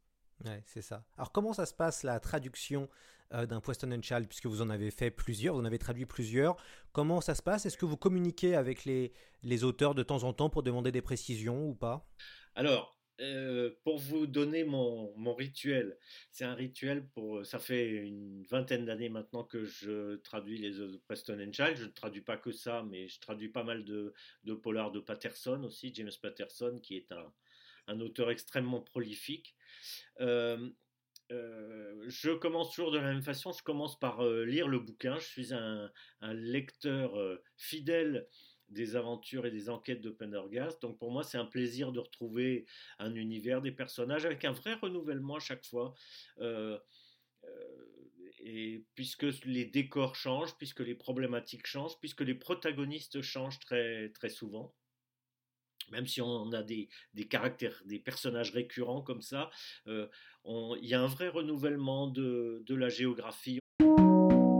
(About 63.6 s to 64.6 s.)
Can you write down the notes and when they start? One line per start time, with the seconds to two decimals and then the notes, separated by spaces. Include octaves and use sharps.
63.80 D#4
63.98 F#3
64.30 B3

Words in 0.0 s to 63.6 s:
Ouais, c'est ça. Alors comment ça se passe la traduction euh, d'un Preston and Child puisque vous en avez fait plusieurs, vous en avez traduit plusieurs. Comment ça se passe? Est-ce que vous communiquez avec les, les auteurs de temps en temps pour demander des précisions ou pas? Alors, euh, pour vous donner mon, mon rituel, c'est un rituel pour. Ça fait une vingtaine d'années maintenant que je traduis les de Preston and Child. Je ne traduis pas que ça, mais je traduis pas mal de, de polars de Patterson aussi, James Patterson, qui est un, un auteur extrêmement prolifique. Euh, euh, je commence toujours de la même façon. Je commence par lire le bouquin. Je suis un, lecteur fidèle des aventures et des enquêtes de Pendergast. Donc pour moi, c'est un plaisir de retrouver un univers, des personnages avec un vrai renouvellement à chaque fois. Euh, euh, et puisque les décors changent, puisque les problématiques changent, puisque les protagonistes changent très souvent même si on a des, caractères, des personnages récurrents comme ça, euh, il y a un vrai renouvellement de, la géographie.